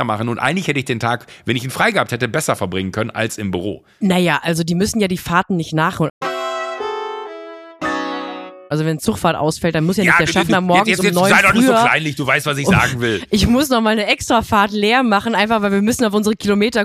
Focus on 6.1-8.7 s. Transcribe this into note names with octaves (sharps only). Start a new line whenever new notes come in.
C4 F#4 E5
G#4 A4
E4
F#3 B3 C#4 D#4 D#6 A6